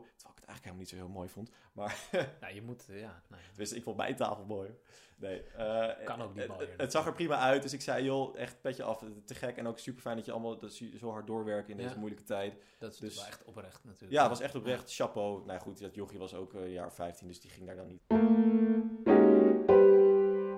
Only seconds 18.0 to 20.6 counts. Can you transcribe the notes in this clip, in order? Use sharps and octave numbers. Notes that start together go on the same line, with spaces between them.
A3 A#3
G#3 A#3 C#4 D#4 F#4 G4
G3 G4 B4 C5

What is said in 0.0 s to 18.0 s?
Terwijl ik het eigenlijk helemaal niet zo heel mooi vond. Maar Nou, je moet, eh, ja. Dus ik vond mijn tafel mooi. Nee, eh, Kan ook niet het- mooier. Het, het zag er prima uit, dus ik zei, joh, echt petje af, te gek. En ook super fijn dat je allemaal dat je zo hard doorwerken in deze Ja. moeilijke tijd. Dat is Dus- wel echt oprecht natuurlijk. Ja, het was echt oprecht, chapeau. Nou goed, dat jochie was ook eh, jaar 15, dus die ging daar dan niet